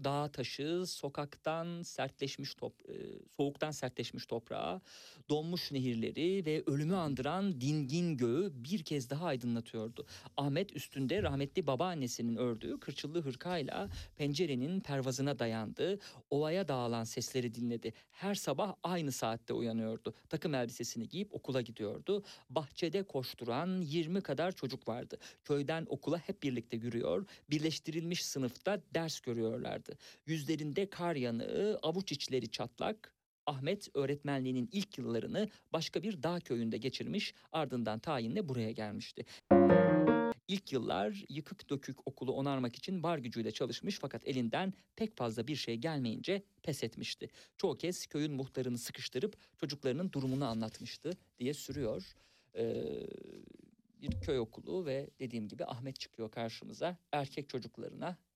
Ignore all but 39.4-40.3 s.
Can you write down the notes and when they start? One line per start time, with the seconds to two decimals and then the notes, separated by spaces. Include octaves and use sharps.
39.51 G2 C#4 F4
39.70 F3 A#4 C#5
39.87 D#3
40.07 A#3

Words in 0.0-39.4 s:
Dağ taşı, sokaktan sertleşmiş top, e, soğuktan sertleşmiş toprağa, donmuş nehirleri ve ölümü andıran dingin göğü bir kez daha aydınlatıyordu. Ahmet üstünde rahmetli babaannesinin ördüğü kırçıllı hırkayla pencerenin pervazına dayandı. Ovaya dağılan sesleri dinledi. Her sabah aynı saatte uyanıyordu. Takım elbisesini giyip okula gidiyordu. Bahçede koşturan 20 kadar çocuk vardı. Köyden okula hep birlikte yürüyor. Birleştirilmiş sınıfta ders görüyorlardı. Yüzlerinde kar yanığı, avuç içleri çatlak. Ahmet öğretmenliğinin ilk yıllarını başka bir dağ köyünde geçirmiş ardından tayinle buraya gelmişti.